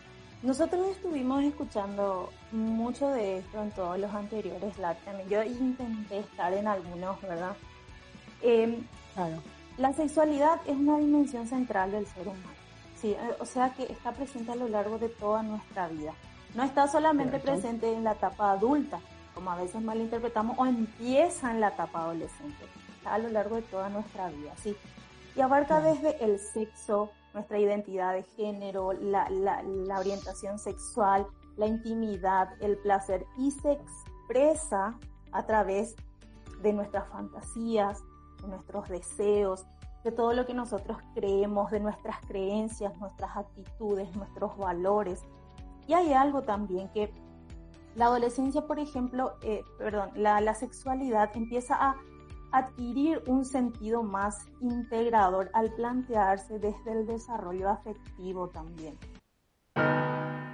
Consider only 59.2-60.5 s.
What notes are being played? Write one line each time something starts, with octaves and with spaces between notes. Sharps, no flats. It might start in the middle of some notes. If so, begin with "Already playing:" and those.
D2 G2 B3 D#4 D#5 F6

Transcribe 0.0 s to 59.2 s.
Nosotros estuvimos escuchando mucho de esto en todos los anteriores lives. Yo intenté estar en algunos, ¿verdad? Em, claro. La sexualidad es una dimensión central del ser humano. Sí, eh, o sea que está presente a lo largo de toda nuestra vida. No está solamente presente en la etapa adulta, como a veces malinterpretamos, o empieza en la etapa adolescente. Está a lo largo de toda nuestra vida, sí. Y abarca desde el sexo, nuestra identidad de género, la, la orientación sexual, la intimidad, el placer, y se expresa a través de nuestras fantasías, de nuestros deseos, de todo lo que nosotros creemos, de nuestras creencias, nuestras actitudes, nuestros valores. Y hay algo también que la adolescencia, por ejemplo, eh, perdón, la, la sexualidad empieza a adquirir un sentido más integrador al plantearse desde el desarrollo afectivo también.